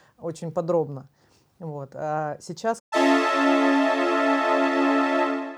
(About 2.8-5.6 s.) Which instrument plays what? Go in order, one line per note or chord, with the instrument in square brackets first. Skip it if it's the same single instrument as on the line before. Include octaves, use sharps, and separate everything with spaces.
[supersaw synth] C#4 F4 A4 D#5 E5 A5